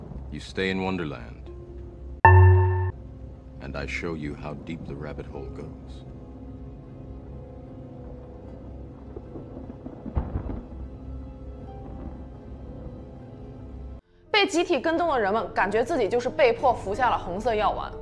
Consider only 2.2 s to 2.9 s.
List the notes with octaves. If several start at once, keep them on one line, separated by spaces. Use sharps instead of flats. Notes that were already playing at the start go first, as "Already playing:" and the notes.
F#2